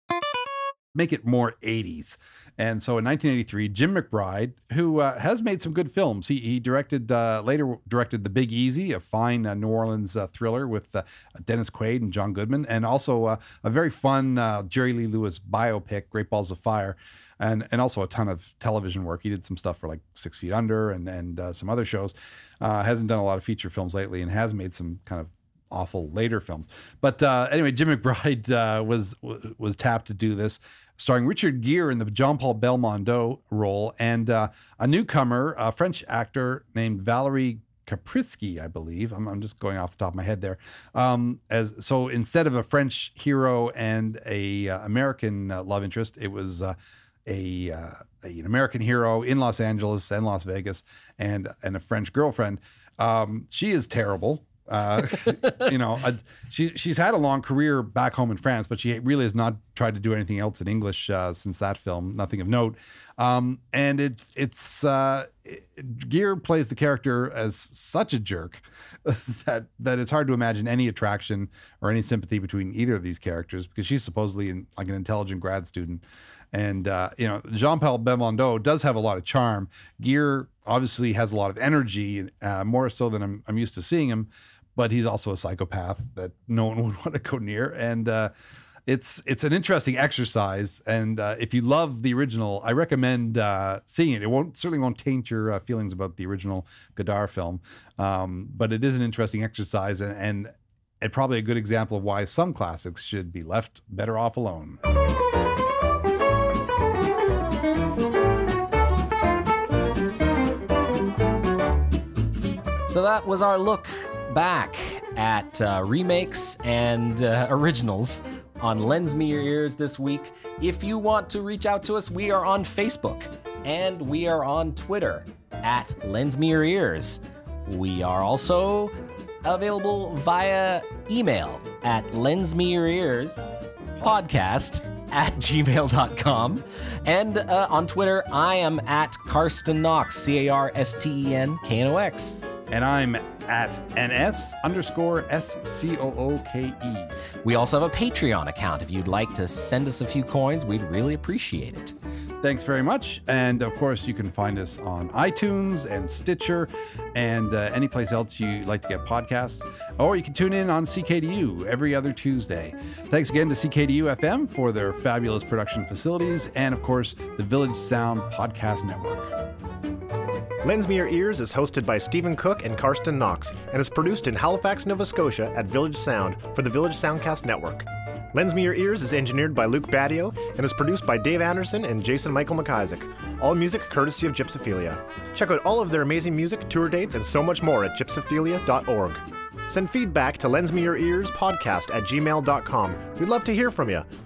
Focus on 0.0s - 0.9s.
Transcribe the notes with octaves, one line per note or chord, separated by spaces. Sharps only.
F4
D5
B4
C#5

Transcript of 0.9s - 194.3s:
make it more 80s. And so in 1983, Jim McBride, who uh, has made some good films, he, he directed, uh, later directed The Big Easy, a fine uh, New Orleans uh, thriller with uh, Dennis Quaid and John Goodman, and also uh, a very fun Jerry Lee Lewis biopic, Great Balls of Fire. And, and also a ton of television work. He did some stuff for like Six Feet Under and, and some other shows. Hasn't done a lot of feature films lately and has made some kind of awful later films. But uh, anyway, Jim McBride uh, was was tapped to do this, starring Richard Gere in the John Paul Belmondo role and uh, a newcomer, a French actor named Valerie Kaprisky, I believe. I'm, I'm just going off the top of my head there. Um, as so, instead of a French hero and a uh, American uh, love interest, it was. Uh, a, uh, a- an American hero in Los Angeles and Las Vegas, and and a French girlfriend. Um, she is terrible. Uh, you know, uh, she she's had a long career back home in France, but she really has not tried to do anything else in English uh, since that film. Nothing of note. Um, and it's it's uh, Gere plays the character as such a jerk that that it's hard to imagine any attraction or any sympathy between either of these characters because she's supposedly in, like an intelligent grad student. And uh, you know, Jean Paul Belmondo does have a lot of charm. Gere obviously has a lot of energy, uh, more so than I'm, I'm used to seeing him. But he's also a psychopath that no one would want to go near. And uh, it's it's an interesting exercise. And uh, if you love the original, I recommend uh, seeing it. It won't certainly won't taint your uh, feelings about the original Godard film, um, but it is an interesting exercise and. and and probably a good example of why some classics should be left better off alone. So that was our look back at uh, remakes and uh, originals on Lens Me Your Ears this week. If you want to reach out to us, we are on Facebook and we are on Twitter at Lens Me Your Ears. We are also available via email at lensmeyourears podcast at gmail.com. And uh, on Twitter, I am at Carsten Knox, C A R S T E N K N O X. And I'm at NS underscore S C O O K E. We also have a Patreon account. If you'd like to send us a few coins, we'd really appreciate it. Thanks very much. And of course, you can find us on iTunes and Stitcher and uh, any place else you like to get podcasts. Or you can tune in on CKDU every other Tuesday. Thanks again to CKDU FM for their fabulous production facilities and, of course, the Village Sound Podcast Network. Lens Me Your Ears is hosted by Stephen Cooke and Carsten Knox and is produced in Halifax, Nova Scotia at Village Sound for the Village Soundcast Network. Lens Me Your Ears is engineered by Luke Badio and is produced by Dave Anderson and Jason Michael McIsaac. All music courtesy of Gypsophilia. Check out all of their amazing music, tour dates, and so much more at gypsophilia.org. Send feedback to Lens Me Your Ears podcast at gmail.com. We'd love to hear from you.